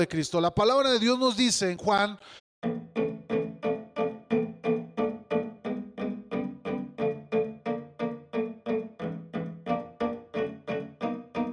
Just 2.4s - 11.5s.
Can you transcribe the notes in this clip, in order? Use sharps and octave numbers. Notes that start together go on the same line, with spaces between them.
A#1 A2 E3
D2 C3 E3 A3 C#4
D2 C3 E3 A3 C#4
C3 F3 A3 D4
C3 F3 A3 D4
A#1 A2 E3 A3 C4
A#1 A2 E3 A3 C4
A#1 G#2 F3 A3 D4
A#1 G#2 F3 A3 D4
C2 B2 G#3
C2 B2 G#3
F#2 D3 G3 B3
F#2 D3 G3 B3
D2 D3 F3 A3
D2 D3 F3 A3
D3 F3 A#3
D3 F3 A#3
A#2 F#3 A3
A#2 F#3 A3
A1 G#2 E3
A1 G#2 E3
A#1 A#2 F3 A#3 D4
A#1 A#2 F3 A#3 D4
D3 F#3 A3 C#4 F#4
D3 F#3 A3 C#4 F#4
B2 F#3 A#3 D#4
B2 F#3 A#3 D#4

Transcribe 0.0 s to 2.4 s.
de Cristo. La palabra de Dios nos dice en Juan